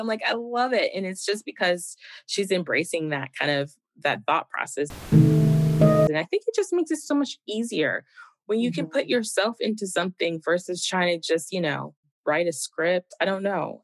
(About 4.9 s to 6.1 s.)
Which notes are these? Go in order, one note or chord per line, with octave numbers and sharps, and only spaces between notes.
C3 D#3 A3
D#3 A3 D#5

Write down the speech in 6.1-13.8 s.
And I think it just makes it so much easier when you mm-hmm. can put yourself into something versus trying to just, you know, write a script. I don't know.